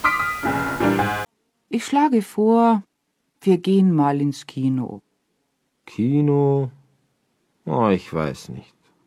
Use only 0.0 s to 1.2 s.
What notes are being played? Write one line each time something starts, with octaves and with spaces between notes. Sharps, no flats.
C6 D6 D#6 F6 B6 D7
D#6
F1 A#1 C#3
A#2 E3 G3 A#3 D4
G#2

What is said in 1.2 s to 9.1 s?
Ich schlage vor, wir gehen mal ins Kino. Kino? Oh, ich weiß nicht.